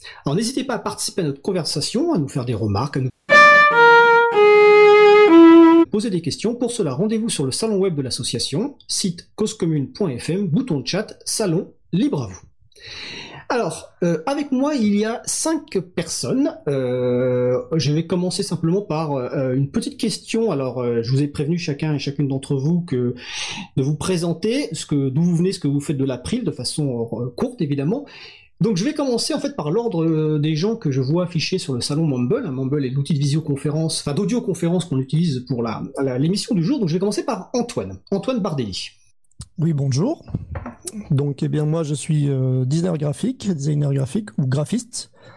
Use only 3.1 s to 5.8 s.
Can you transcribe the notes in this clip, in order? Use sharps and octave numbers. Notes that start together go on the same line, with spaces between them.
D5
A#4
G#4
E4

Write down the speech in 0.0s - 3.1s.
Alors n'hésitez pas à participer à notre conversation, à nous faire des remarques, à nous